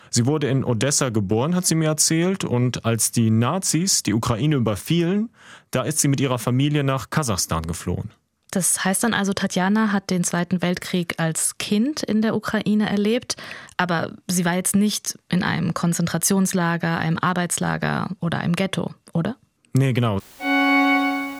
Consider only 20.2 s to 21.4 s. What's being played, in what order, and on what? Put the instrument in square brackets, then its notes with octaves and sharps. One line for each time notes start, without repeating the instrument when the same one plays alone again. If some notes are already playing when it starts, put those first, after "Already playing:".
[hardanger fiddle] C#4 F#5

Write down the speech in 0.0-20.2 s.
Sie wurde in Odessa geboren, hat sie mir erzählt, und als die Nazis die Ukraine überfielen, da ist sie mit ihrer Familie nach Kasachstan geflohen. Das heißt dann also, Tatjana hat den Zweiten Weltkrieg als Kind in der Ukraine erlebt, aber sie war jetzt nicht in einem Konzentrationslager, einem Arbeitslager oder einem Ghetto, oder? Nee, genau.